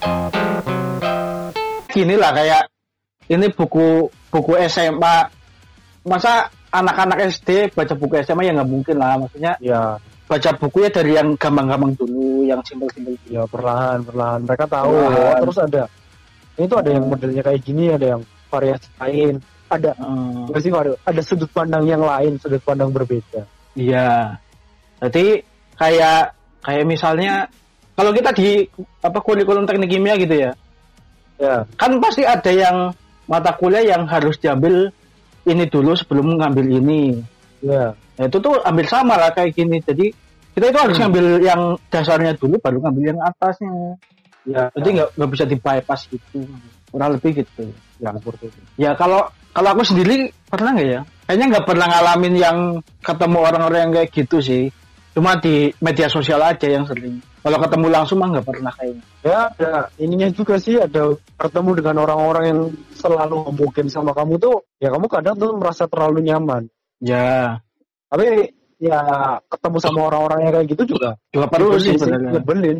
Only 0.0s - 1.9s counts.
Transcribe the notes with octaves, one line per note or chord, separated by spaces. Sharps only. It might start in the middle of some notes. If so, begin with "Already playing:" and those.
F2 C5 D#5 G#5
F3 G3 G#3 G4 A4
C3 F#3
F3 D#5 E5 G5
A4